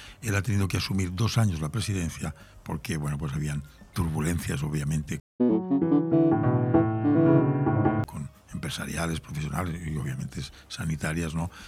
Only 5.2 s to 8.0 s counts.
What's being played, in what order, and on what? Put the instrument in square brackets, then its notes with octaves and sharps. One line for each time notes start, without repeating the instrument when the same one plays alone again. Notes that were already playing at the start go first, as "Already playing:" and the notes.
[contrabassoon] B2
[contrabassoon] A2 [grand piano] F#3
[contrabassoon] C#3
[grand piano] E3
[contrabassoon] D3
[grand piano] D3 [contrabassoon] E3
[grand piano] A2
B2
[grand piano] A2 [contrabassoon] E3
[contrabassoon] D3
[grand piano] D3 [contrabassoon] E3
[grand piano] C#3
B2
A2
G#2
A2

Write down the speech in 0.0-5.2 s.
él ha tenido que asumir dos años la presidencia porque, bueno, pues habían turbulencias, obviamente,